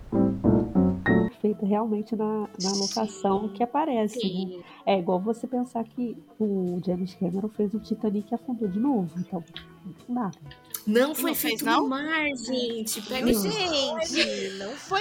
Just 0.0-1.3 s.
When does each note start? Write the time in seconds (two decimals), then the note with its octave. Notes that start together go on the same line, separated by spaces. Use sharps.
0.12 A2 G3 C4
0.44 C2 A#2 A3 D#4
0.75 F#2 F#3 C4
1.06 A#2 F#3 A3 A#6